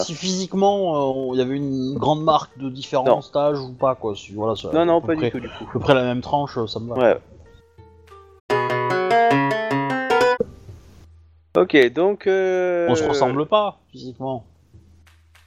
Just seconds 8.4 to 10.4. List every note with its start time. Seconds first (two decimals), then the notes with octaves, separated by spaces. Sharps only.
8.50 B2 G#4
8.70 B2
8.90 F#3
9.11 A#3
9.31 C#3
9.51 A3
9.71 C#3
9.90 C4
10.10 B3 A#4
10.21 B4